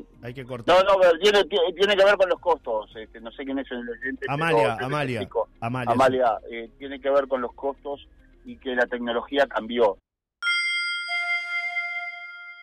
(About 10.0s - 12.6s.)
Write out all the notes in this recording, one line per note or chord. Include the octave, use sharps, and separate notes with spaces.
F6 C7
F5